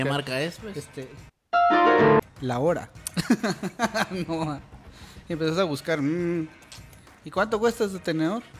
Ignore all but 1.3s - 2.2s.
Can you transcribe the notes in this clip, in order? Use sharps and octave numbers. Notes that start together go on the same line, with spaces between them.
F5 E6 F6
D#4 F4 C5 D5 C6
F#4 A#4 C5 C#5
F2 A2 D3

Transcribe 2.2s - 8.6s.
la hora. no. Y empezás a buscar. mm, ¿Y cuánto cuesta ese tenedor?